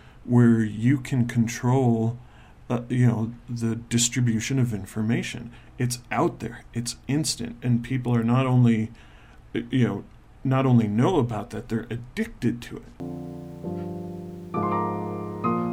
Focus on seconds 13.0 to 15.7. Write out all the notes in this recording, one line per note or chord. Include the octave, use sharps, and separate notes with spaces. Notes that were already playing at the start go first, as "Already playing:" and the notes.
Already playing: F2 D3 F3
G2 F3
G#2 F3 D6
C6
A#5 D6
A#2 F3 C6 D#6